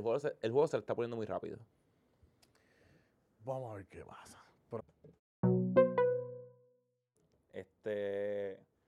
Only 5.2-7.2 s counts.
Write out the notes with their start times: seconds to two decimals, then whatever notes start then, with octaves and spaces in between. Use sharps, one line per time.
5.43 B2 F#3
5.76 B2 C5
5.98 B4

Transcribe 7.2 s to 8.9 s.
Este.